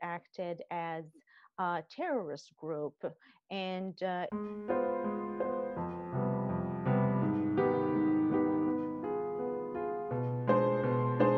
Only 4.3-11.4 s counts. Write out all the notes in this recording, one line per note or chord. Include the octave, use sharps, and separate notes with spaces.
G#3
B3 F4 C5
G#3
B3 F4 C5
F2
C3 G3 B3
F2
C3 G3 B3
G#2
D#3 B3 D#4 G4
G#2
D#3 B3 D#4 G4
B3
F4 G#4
B3
F4 G#4
B2
G#3 D4 G#4 C5
B2
G#3 D4 G#4 C5